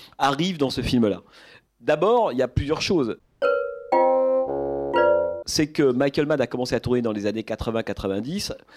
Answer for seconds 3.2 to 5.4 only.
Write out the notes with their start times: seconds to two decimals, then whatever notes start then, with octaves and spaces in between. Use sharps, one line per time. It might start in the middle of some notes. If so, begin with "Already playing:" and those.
3.42 A#4 B4 C#5
3.92 C4 F4 D#5 G5
4.47 C#2
4.94 F2 F4 B4 D5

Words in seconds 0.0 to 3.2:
arrive dans ce film-là. D'abord, il y a plusieurs choses.